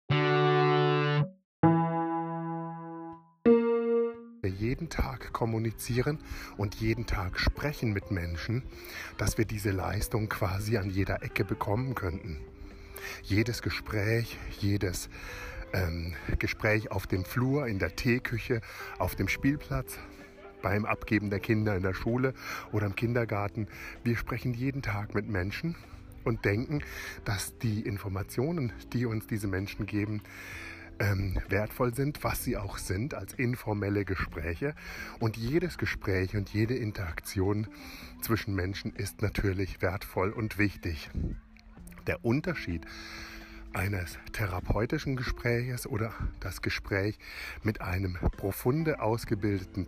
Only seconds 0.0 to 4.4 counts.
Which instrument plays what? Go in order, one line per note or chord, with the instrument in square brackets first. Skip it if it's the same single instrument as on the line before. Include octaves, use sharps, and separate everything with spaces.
[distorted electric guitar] D3 [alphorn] F#4
[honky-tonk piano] E3
A#3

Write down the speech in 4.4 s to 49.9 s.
wir jeden Tag kommunizieren und jeden Tag sprechen mit Menschen, dass wir diese Leistung quasi an jeder Ecke bekommen könnten. Jedes Gespräch, jedes ähm, Gespräch auf dem Flur, in der Teeküche, auf dem Spielplatz, beim Abgeben der Kinder in der Schule oder im Kindergarten. Wir sprechen jeden Tag mit Menschen und denken, dass die Informationen, die uns diese Menschen geben, ähm, wertvoll sind, was sie auch sind, als informelle Gespräche. Und jedes Gespräch und jede Interaktion zwischen Menschen ist natürlich wertvoll und wichtig. Der Unterschied eines therapeutischen Gespräches oder das Gespräch mit einem profunde ausgebildeten